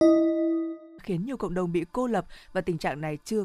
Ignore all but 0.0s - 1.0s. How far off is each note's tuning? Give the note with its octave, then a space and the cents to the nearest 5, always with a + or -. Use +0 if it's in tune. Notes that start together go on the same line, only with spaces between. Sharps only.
E4 +0 D#5 +0